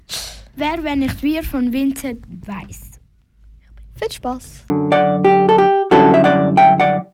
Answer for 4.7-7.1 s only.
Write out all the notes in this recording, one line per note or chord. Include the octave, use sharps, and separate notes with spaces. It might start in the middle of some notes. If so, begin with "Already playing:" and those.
Already playing: F#2 D3 F#3
D5 F#5
G4
A4
G4
F#2 D3 G3 C#4 E4 F#4 A4
E5
D5 F#5
E5 G5
D5 F#5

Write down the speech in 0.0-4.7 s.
Wer, wenn nicht wir von Vincent Weiss. Viel Spaß.